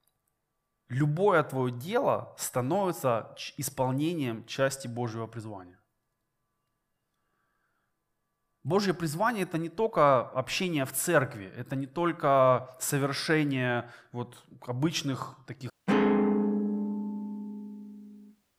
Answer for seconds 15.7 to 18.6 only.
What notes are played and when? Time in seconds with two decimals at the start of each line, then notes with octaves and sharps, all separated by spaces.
15.88 G3 G#3 C4 D4 G#4 A4